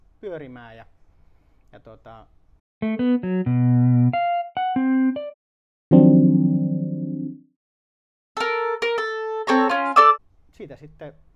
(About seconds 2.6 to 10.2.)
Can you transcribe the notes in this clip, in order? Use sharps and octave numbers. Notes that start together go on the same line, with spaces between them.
A3
B3
F#3
B2
F5
F#5
C4
D5
D#3 F3 F#3 C4 D4
A4 A#4
A#4
A4
C4 A4 C#5 A#5
C#4 F4
A4 D5 D6 E6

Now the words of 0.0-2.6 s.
pyörimään ja, ja tota,